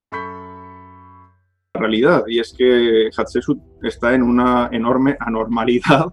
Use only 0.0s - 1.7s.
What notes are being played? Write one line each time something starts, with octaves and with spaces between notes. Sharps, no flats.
F#2 A4 B5 C#6 G6 B6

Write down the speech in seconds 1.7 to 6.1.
realidad y es que Hatshepsut está en una enorme anormalidad